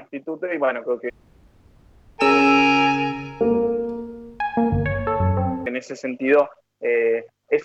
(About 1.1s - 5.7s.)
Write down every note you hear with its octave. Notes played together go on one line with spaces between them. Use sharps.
C#3 A#4 G#5 E6 E7
A#3
G#5
A#3
G1
C#5
A4
F#2
C4